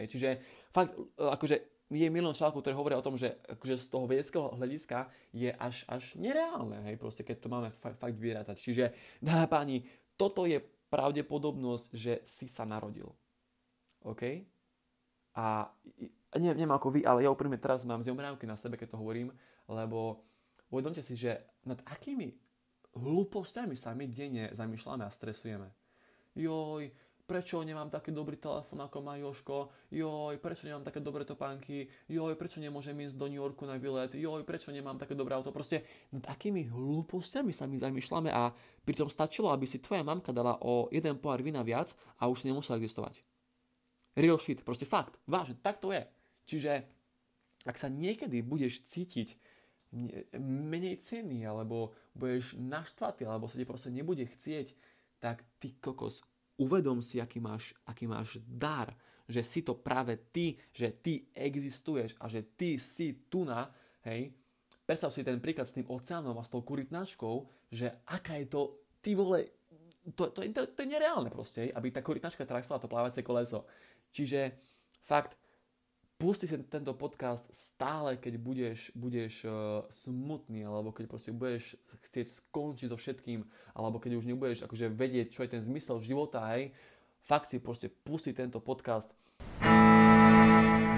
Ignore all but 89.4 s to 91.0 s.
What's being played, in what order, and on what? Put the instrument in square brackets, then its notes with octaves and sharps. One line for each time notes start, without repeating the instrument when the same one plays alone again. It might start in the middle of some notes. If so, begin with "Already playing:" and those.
[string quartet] A2 D3 E3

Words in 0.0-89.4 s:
Čiže fakt, akože je milión článkov, ktoré hovoria o tom, že akože z toho vedeckého hľadiska je až, až nereálne, hej, proste, keď to máme fakt, fakt vyrátať. Čiže, dámy páni, toto je pravdepodobnosť, že si sa narodil. OK? A neviem, neviem ako vy, ale ja úprimne teraz mám zjomrávky na sebe, keď to hovorím, lebo uvedomte si, že nad akými hlúpostiami sa my denne zamýšľame a stresujeme. Joj, prečo nemám taký dobrý telefon ako má Joško, joj, prečo nemám také dobré topánky, joj, prečo nemôžem ísť do New Yorku na výlet, joj, prečo nemám také dobré auto. Proste nad akými hlúpostiami sa my zamýšľame a pritom stačilo, aby si tvoja mamka dala o jeden pohár vína viac a už si nemusela existovať. Real shit, proste fakt, vážne, tak to je. Čiže ak sa niekedy budeš cítiť menej cenný, alebo budeš naštvatý, alebo sa ti proste nebude chcieť, tak ty kokos uvedom si, aký máš, aký máš dar, že si to práve ty, že ty existuješ a že ty si tu na, hej, predstav si ten príklad s tým oceánom a s tou kuritnáčkou, že aká je to, ty vole, to, to, to, to je nereálne proste, aby tá kuritnáčka trafila to plávacie koleso. Čiže fakt, pusti si tento podcast stále, keď budeš, budeš uh, smutný, alebo keď proste budeš chcieť skončiť so všetkým, alebo keď už nebudeš akože vedieť, čo je ten zmysel života, hej, fakt si proste pusti tento podcast